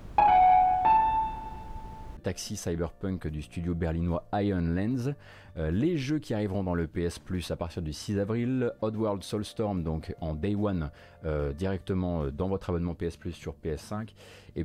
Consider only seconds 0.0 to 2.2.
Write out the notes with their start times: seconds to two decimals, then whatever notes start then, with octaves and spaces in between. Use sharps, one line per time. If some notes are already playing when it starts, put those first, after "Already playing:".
0.18 G#5
0.28 F#5
0.85 A5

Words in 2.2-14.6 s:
taxi cyberpunk du studio berlinois Iron Lens, euh, les jeux qui arriveront dans le PS Plus à partir du 6 avril, Oddworld Soulstorm donc en Day One euh, directement euh, dans votre abonnement PS Plus sur PS5, et